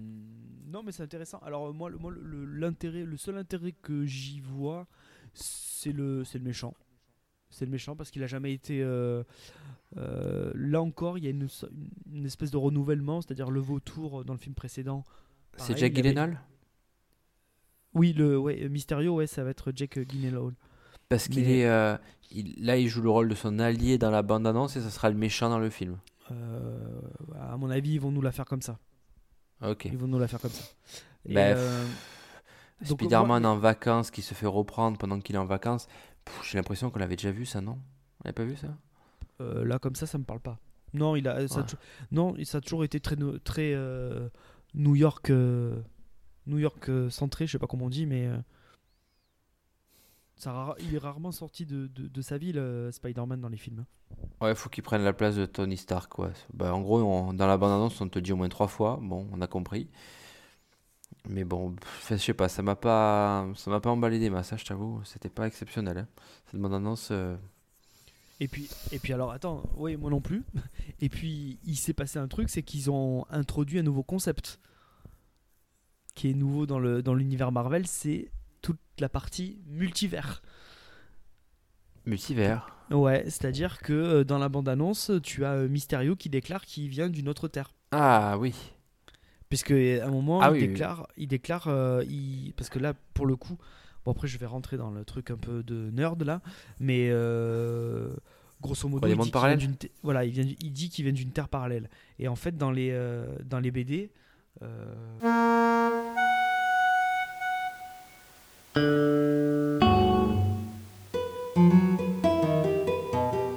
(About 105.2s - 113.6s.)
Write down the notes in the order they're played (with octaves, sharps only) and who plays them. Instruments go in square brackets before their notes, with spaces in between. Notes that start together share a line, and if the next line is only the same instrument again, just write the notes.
[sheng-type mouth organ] A#3
F#5
F#5
[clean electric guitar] D3
[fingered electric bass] G2 A3 [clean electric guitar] F#4
[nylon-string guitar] B4
F3
F#3
B4
E4
D#3
G4
B4
B2
G4